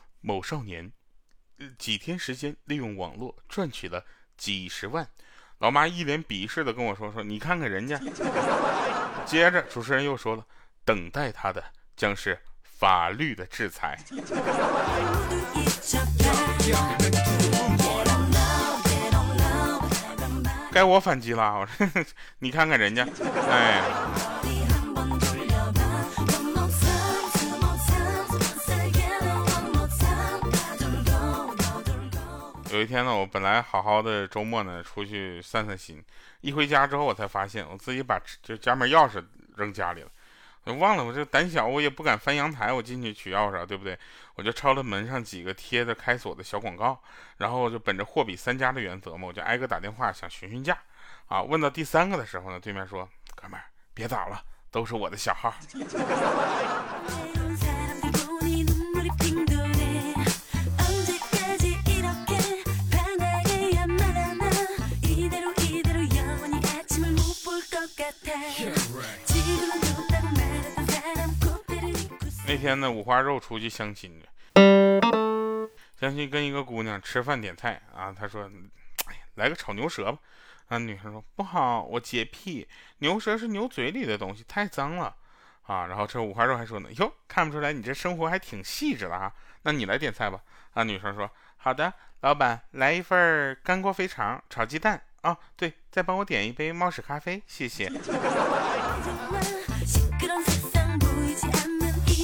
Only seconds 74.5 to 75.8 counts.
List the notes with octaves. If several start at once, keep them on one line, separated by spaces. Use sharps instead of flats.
G3
A#3
A3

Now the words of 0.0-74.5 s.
某少年。几天时间，利用网络赚取了几十万。老妈一脸鄙视的跟我说：“说你看看人家。”接着主持人又说了：“等待他的将是法律的制裁。”该我反击了，我说你看看人家，哎。有一天呢，我本来好好的周末呢，出去散散心。一回家之后，我才发现我自己把这家门钥匙扔家里了。我忘了，我这胆小，我也不敢翻阳台，我进去取钥匙，对不对？我就抄了门上几个贴着开锁的小广告，然后就本着货比三家的原则嘛，我就挨个打电话想询询价。啊，问到第三个的时候呢，对面说：“哥们儿，别打了，都是我的小号。”那天呢，五花肉出去相亲去，